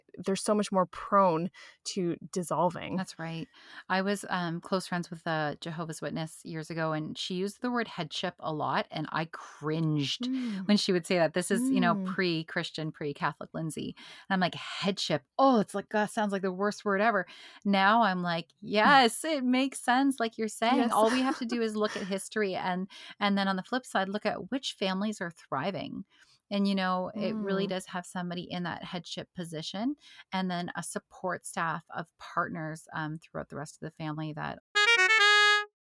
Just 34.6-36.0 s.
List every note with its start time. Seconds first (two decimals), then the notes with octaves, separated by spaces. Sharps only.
34.76 G#4
34.87 A#4
34.98 F#4
35.08 A4
35.19 G#4